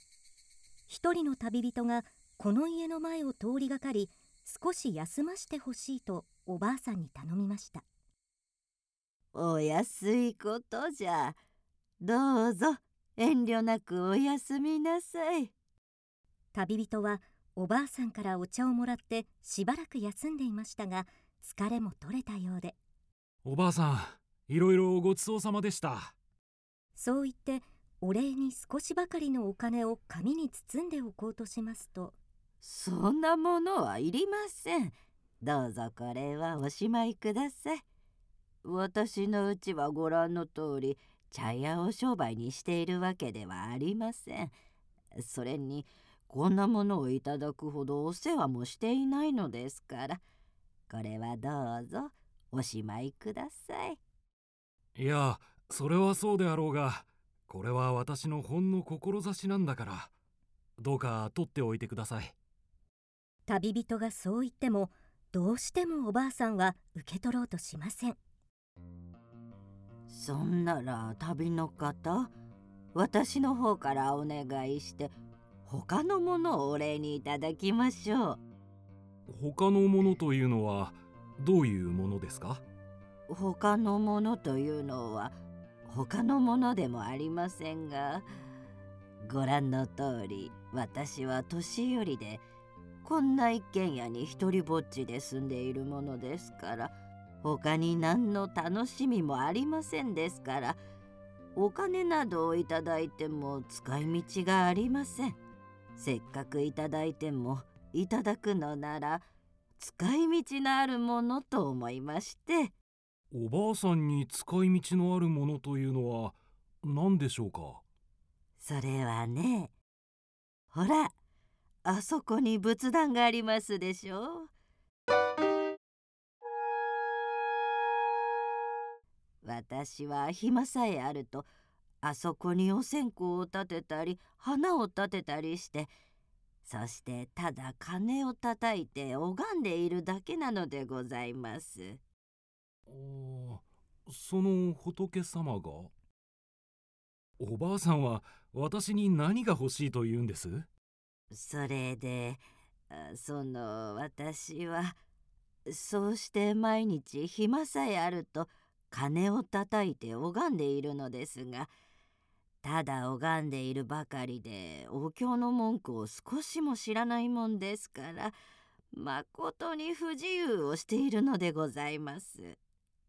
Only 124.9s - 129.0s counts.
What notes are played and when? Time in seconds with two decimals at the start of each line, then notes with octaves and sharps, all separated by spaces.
125.08 B4 D5 F#5
125.38 D#4 G4
126.44 A#4 G#5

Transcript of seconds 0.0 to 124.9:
一人の旅人がこの家の前を通りがかり少し休ましてほしいとおばあさんに頼みました。お安いことじゃ。どうぞ遠慮なくお休みなさい。旅人はおばあさんからお茶をもらってしばらく休んでいましたが疲れも取れたようで。おばあさんいろいろごちそうさまでした。そう言ってお礼に少しばかりのお金を紙に包んでおこうとしますと。そんなものはいりません。どうぞこれはおしまいください私のうちはご覧の通り茶屋を商売にしているわけではありません。それにこんなものをいただくほどお世話もしていないのですから。これはどうぞおしまいください。いやそれはそうであろうがこれは私のほんの志なんだから。どうか取っておいてください。旅人がそう言ってもどうしてもおばあさんは受け取ろうとしませんそんなら旅の方私の方からお願いして他のものをお礼にいただきましょう。他のものというのはどういうものですか？他のものというのは他のものでもありませんがご覧の通り私は年寄りでこんな一軒家に一りぼっちで住んでいるものですから他に何の楽しみもありませんですからお金などをいただいても使い道がありません。せっかくいただいてもいただくのなら使い道のあるものと思いまして。おばあさんに使い道のあるものというのは何でしょうか？それはねほらあそこに仏壇がありますでしょう